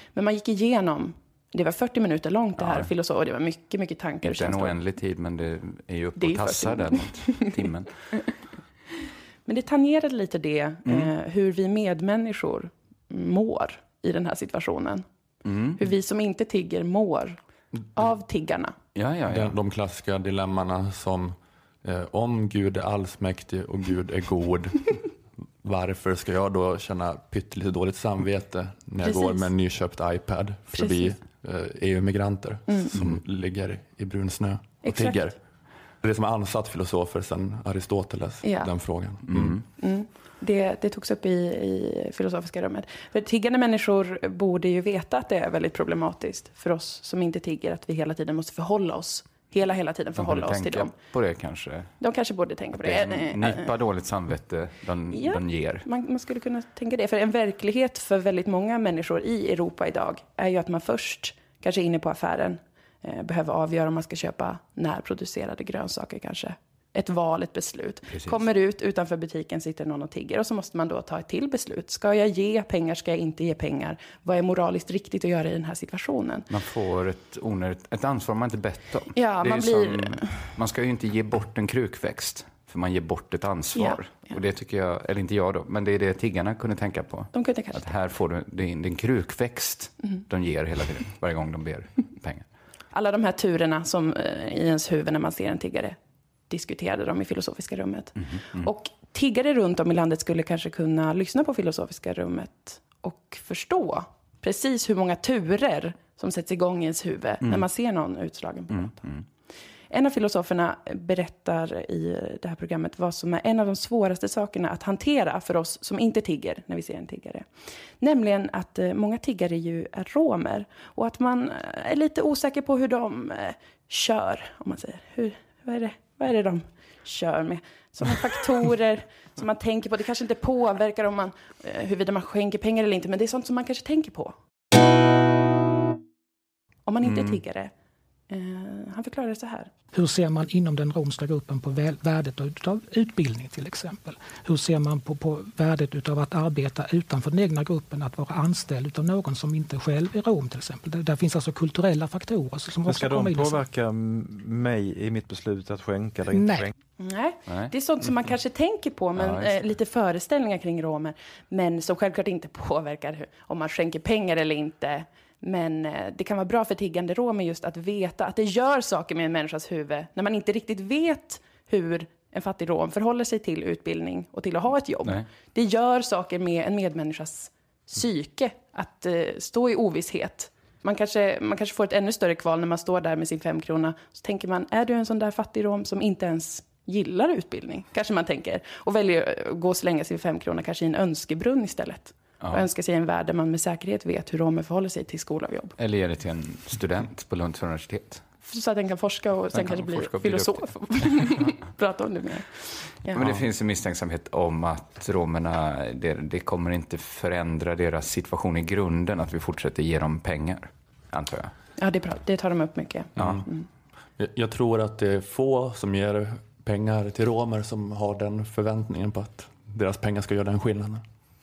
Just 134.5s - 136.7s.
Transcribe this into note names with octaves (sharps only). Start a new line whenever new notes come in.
B2 D#4 E4 F#4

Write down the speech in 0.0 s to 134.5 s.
Men man gick igenom, det var 40 minuter långt det här, filosof, och det var mycket, mycket tankar och Inte en känslor. oändlig tid, men det är ju uppe är och tassar 40 där mot timmen. Men det tangerade lite det, Mm. eh, hur vi medmänniskor mår i den här situationen. Mm. Hur vi som inte tigger mår av tiggarna. Ja, ja, ja. De, klassiska dilemmana som eh, om Gud är allsmäktig och Gud är god, varför ska jag då känna pyttelite dåligt samvete när jag Precis. går med en nyköpt iPad förbi eh, EU-migranter som ligger i brun snö och Mm. Exakt. tigger? Det som har ansatt filosofer sedan Aristoteles, Ja. den frågan. Mm. Det, det togs upp i, i filosofiska rummet. För tiggande människor borde ju veta att det är väldigt problematiskt för oss som inte tigger, att vi hela tiden måste förhålla oss, hela, hela tiden De förhålla oss till dem. på det kanske. De kanske borde tänka på Det det. är en nypa dåligt samvete de, Ja. de ger. Man, man skulle kunna tänka det. För en verklighet för väldigt många människor i Europa idag är ju att man först kanske är inne på affären, behöver avgöra om man ska köpa närproducerade grönsaker kanske. Ett val, ett beslut. Precis. Kommer ut utanför butiken, sitter någon och tigger. Och så måste man då ta ett till beslut. Ska jag ge pengar, ska jag inte ge pengar? Vad är moraliskt riktigt att göra i den här situationen? Man får ett, onödigt, ett ansvar man inte bett om. Ja, man blir- man ska ju inte ge bort en krukväxt, för man ger bort ett ansvar. Ja, ja. Och det tycker jag, eller inte jag då, men det är det tiggarna kunde tänka på. De kunde kanske Att här får du, en krukväxt Mm. de ger hela tiden, varje gång de ber pengar. Alla de här turerna som eh, i ens huvud när man ser en tiggare diskuterade de i filosofiska rummet. Och tiggare runt om i landet skulle kanske kunna lyssna på filosofiska rummet och förstå precis hur många turer som sätts igång i ens huvud när man ser någon utslagen på gatan. En av filosoferna berättar i det här programmet vad som är en av de svåraste sakerna att hantera för oss som inte tigger när vi ser en tiggare. Nämligen att eh, många tiggare ju är romer och att man eh, är lite osäker på hur de eh, kör, om man säger. Hur, vad, är det, vad är det de kör med? Sådana faktorer som man tänker på. Det kanske inte påverkar om man, huruvida man skänker pengar eller inte, men det är sånt som man kanske tänker på